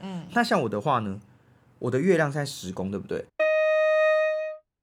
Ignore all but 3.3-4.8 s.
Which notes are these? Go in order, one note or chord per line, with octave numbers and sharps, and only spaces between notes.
D#5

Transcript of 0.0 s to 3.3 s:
嗯，那像我的话呢，我的月亮在十宫，对不对？